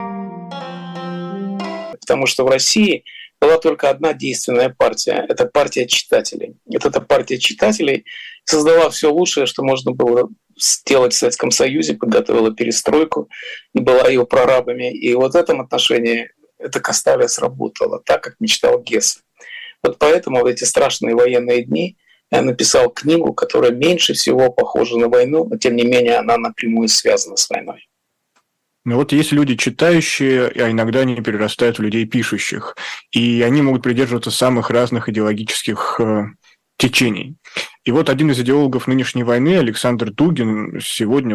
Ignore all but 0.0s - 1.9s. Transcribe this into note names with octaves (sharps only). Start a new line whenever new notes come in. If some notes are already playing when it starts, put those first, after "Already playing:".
Already playing: G3 A#3
F3
C#4
F3 C4
F3 C4
G3
F4
E4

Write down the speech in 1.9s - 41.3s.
потому что в России была только одна действенная партия. Это партия читателей. Вот эта партия читателей создала все лучшее, что можно было сделать в Советском Союзе, подготовила перестройку и была ее прорабами. И вот в этом отношении эта Касталия сработала, так, как мечтал Гесс. Вот поэтому в эти страшные военные дни я написал книгу, которая меньше всего похожа на войну, но тем не менее она напрямую связана с войной. Но вот есть люди читающие, а иногда они перерастают в людей пишущих, и они могут придерживаться самых разных идеологических э, течений. И вот один из идеологов нынешней войны, Александр Дугин, сегодня,